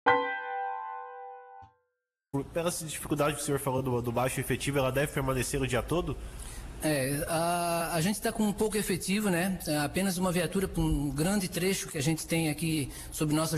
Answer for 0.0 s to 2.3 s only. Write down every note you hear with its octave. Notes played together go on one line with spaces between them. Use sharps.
B4 G5 A5 C6 G6 B6